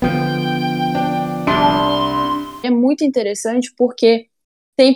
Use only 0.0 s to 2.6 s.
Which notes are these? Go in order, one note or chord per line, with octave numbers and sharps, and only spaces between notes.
D3 F3 B3 G5
D4
C2 D4 C6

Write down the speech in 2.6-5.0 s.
é muito interessante porque tem